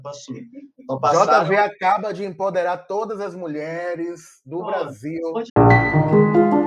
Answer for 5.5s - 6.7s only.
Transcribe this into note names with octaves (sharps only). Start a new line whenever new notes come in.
A#1
B6
D#3
G#3
F4
D4